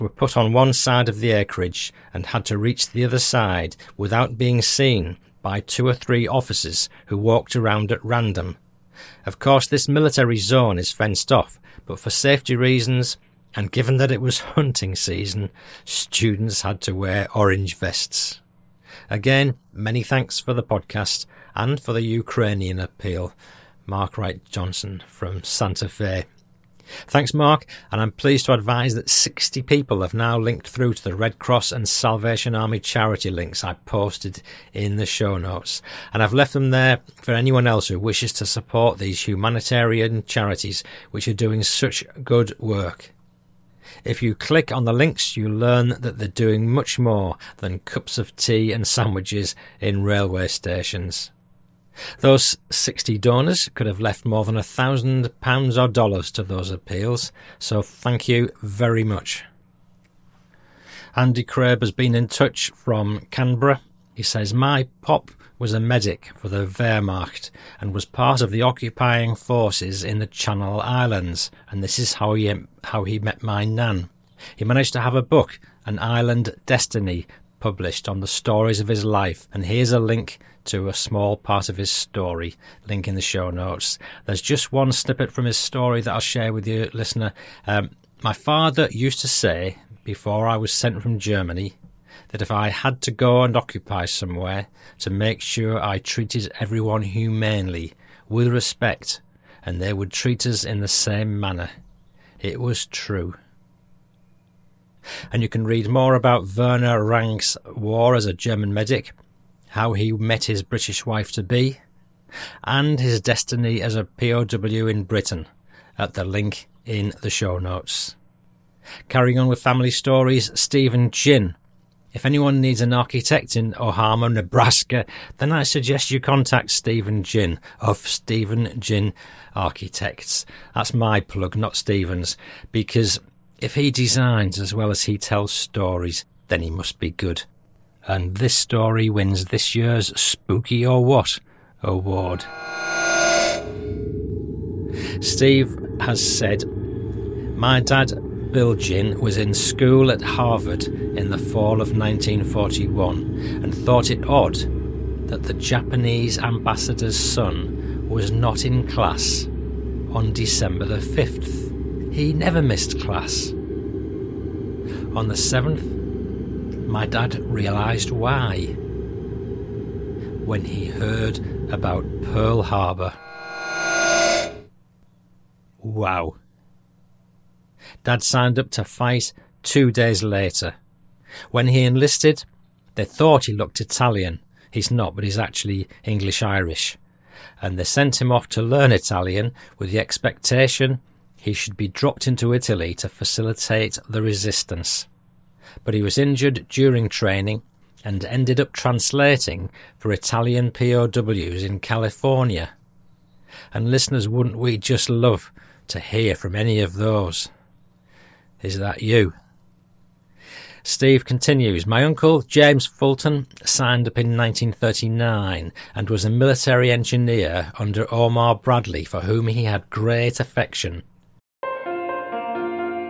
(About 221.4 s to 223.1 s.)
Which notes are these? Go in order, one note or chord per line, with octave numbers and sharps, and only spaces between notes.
C5
F4
C5
A#3
F4
F4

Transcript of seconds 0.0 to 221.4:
were put on one side of the acreage and had to reach the other side without being seen by two or three officers who walked around at random. Of course, this military zone is fenced off, but for safety reasons, and given that it was hunting season, students had to wear orange vests. Again, many thanks for the podcast and for the Ukrainian appeal. Mark Wright Johnson from Santa Fe. Thanks, Mark, and I'm pleased to advise that 60 people have now linked through to the Red Cross and Salvation Army charity links I posted in the show notes, and I've left them there for anyone else who wishes to support these humanitarian charities which are doing such good work. If you click on the links, you learn that they're doing much more than cups of tea and sandwiches in railway stations. Those 60 donors could have left more than a thousand pounds or dollars to those appeals, so thank you very much. Andy Crabb has been in touch from Canberra. He says, My pop was a medic for the Wehrmacht and was part of the occupying forces in the Channel Islands, and this is how he, how he met my nan. He managed to have a book, An Island Destiny, published on the stories of his life, and here's a link to a small part of his story. Link in the show notes. There's just one snippet from his story that I'll share with you, listener. Um, my father used to say, before I was sent from Germany, that if I had to go and occupy somewhere, to make sure I treated everyone humanely, with respect, and they would treat us in the same manner. It was true. And you can read more about Werner Rank's war as a German medic how he met his British wife to be, and his destiny as a POW in Britain at the link in the show notes. Carrying on with family stories, Stephen Ginn. If anyone needs an architect in Omaha, Nebraska, then I suggest you contact Stephen Ginn of Stephen Ginn Architects. That's my plug, not Stephen's, because if he designs as well as he tells stories, then he must be good and this story wins this year's Spooky or What award. Steve has said, My dad, Bill Ginn, was in school at Harvard in the fall of 1941 and thought it odd that the Japanese ambassador's son was not in class on December the 5th. He never missed class. On the 7th, my dad realised why when he heard about Pearl Harbor. Wow. Dad signed up to fight two days later. When he enlisted, they thought he looked Italian. He's not, but he's actually English Irish. And they sent him off to learn Italian with the expectation he should be dropped into Italy to facilitate the resistance but he was injured during training and ended up translating for Italian POWs in California. And listeners, wouldn't we just love to hear from any of those? Is that you? Steve continues My uncle, James Fulton, signed up in 1939 and was a military engineer under Omar Bradley, for whom he had great affection.